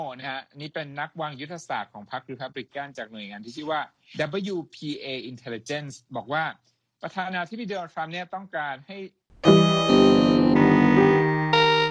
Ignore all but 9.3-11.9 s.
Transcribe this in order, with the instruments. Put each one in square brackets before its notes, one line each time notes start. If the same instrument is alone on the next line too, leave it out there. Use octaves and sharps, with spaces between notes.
[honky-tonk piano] E3 G3 [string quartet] D#5
[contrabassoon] G1 [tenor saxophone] C4
[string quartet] D#3 [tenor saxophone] B3
[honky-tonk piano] G4
[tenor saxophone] A#4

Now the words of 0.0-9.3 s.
นะฮะนี่เป็นนักวางยุทธศาสตร์ของพรรครีพับลิกันจากหน่วยงานที่ชื่อว่า WPA Intelligence บอกว่า ประธานาธิบดีโดนัลด์ทรัมป์เนี่ยต้องการให้